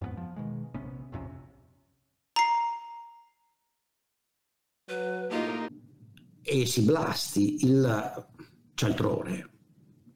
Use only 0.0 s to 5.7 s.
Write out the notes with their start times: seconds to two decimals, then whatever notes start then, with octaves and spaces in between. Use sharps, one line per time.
0.01 F2 G#2 A3 B3
0.17 F3
0.36 B2 D#3 G#3
0.74 A#1 C3 B3 C#4
1.12 A#1 F2 C3 C#4
2.36 A#5 C7
4.89 F#3 B4
5.31 A2 A#3 D#4 F4 G4 A#4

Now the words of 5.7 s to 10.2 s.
e si blasti il cialtrone